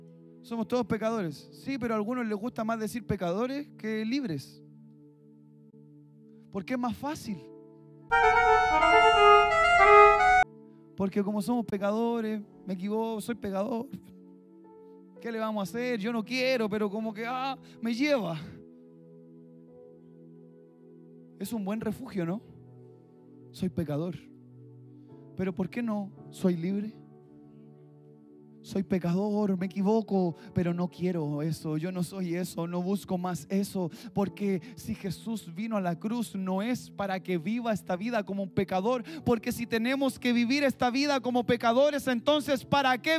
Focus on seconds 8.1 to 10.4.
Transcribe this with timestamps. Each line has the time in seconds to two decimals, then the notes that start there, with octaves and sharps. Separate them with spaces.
8.12 A#4 G5
8.22 A4 F#5
8.35 A#4 F#5
8.46 A4
8.72 D#4
8.80 E4 F5
8.92 A4
9.03 A4
9.16 G#4
9.50 E5
9.63 F5
9.77 G4 E5
9.85 G#4
10.19 F#5